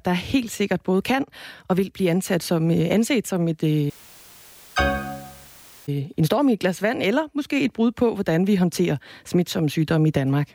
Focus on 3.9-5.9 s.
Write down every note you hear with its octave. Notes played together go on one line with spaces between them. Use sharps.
C#2 C#5 F#5 D#6 G6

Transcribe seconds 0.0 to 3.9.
der helt sikkert både kan og vil blive ansat som, anset som et,